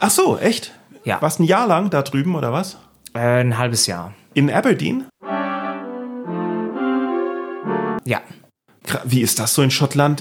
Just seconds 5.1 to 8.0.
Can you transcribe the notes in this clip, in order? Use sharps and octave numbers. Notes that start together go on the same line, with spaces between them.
G3 C#4 D4 D5 E5 G5
B3
F3 A3 D#4
C4 C#4 G4 F5
F4 G4 C#5
D3 F#3 A3 A#3 G#4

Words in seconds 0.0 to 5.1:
Ach so, echt? Ja. Was ein Jahr lang da drüben oder was? Äh, ein halbes Jahr. In Aberdeen?